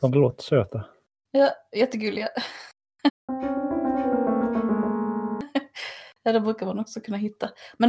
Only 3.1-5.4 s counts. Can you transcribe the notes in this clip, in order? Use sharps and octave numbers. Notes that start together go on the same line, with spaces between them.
C4
C#4
D4
E4
C4
C#4
B3
A#3
A3
A#3
A3
G#3
G#3